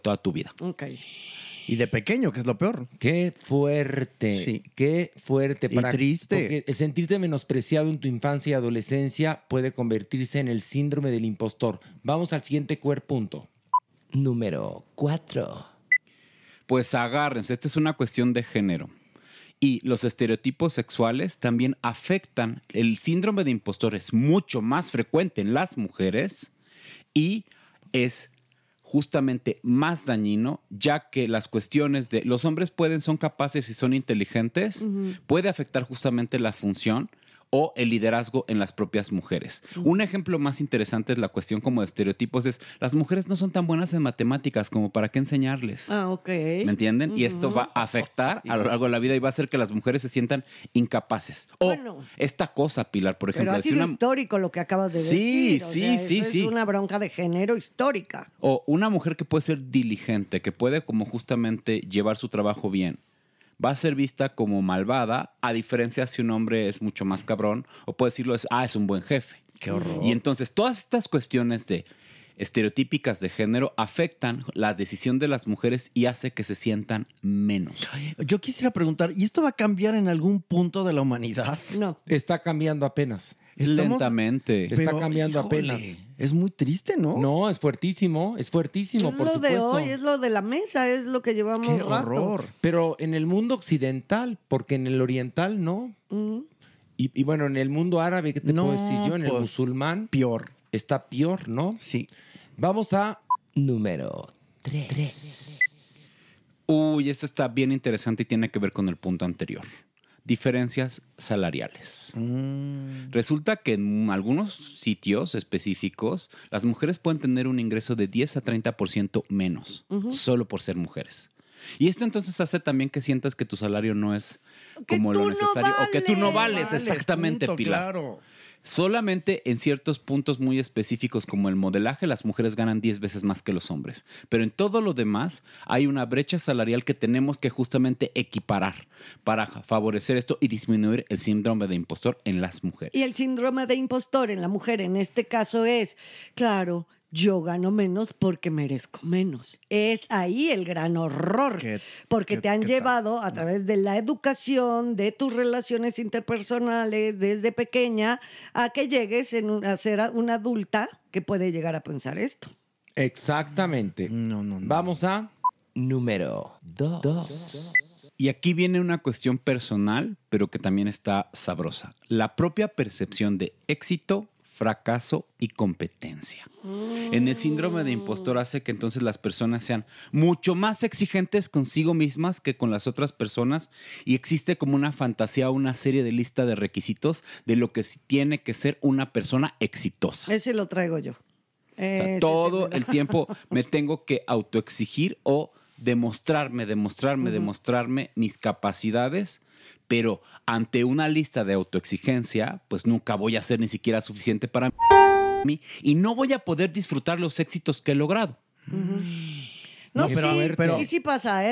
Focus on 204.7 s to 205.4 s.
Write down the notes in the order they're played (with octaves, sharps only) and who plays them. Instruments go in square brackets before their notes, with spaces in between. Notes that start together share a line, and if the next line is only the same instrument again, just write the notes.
[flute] A#5
[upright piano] G4